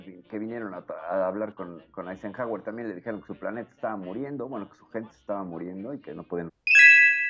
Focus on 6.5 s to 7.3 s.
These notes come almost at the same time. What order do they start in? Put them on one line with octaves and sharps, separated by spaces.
D#7 E7 G#6 B6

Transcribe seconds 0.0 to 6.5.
que vinieron a, a hablar con, con Eisenhower también le dijeron que su planeta estaba muriendo, bueno, que su gente estaba muriendo y que no pueden